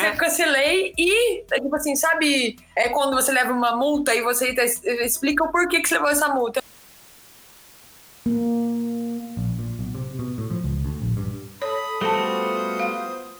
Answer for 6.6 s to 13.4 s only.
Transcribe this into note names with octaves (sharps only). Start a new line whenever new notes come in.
A#3
A#1
A#2
B1
C3
B2
A2
F3
C#2
D2
A#1
G2
A4 C#5 B5 D#6
G3 A3 B3 F4 F#4 A4 C5 A5
F5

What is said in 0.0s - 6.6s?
ser cancelei e, tipo assim, sabe? É quando você leva uma multa e você explica o porquê que você levou essa multa.